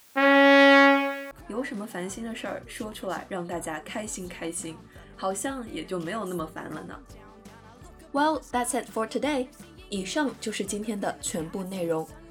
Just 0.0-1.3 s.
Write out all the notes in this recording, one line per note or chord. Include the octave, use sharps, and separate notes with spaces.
C#4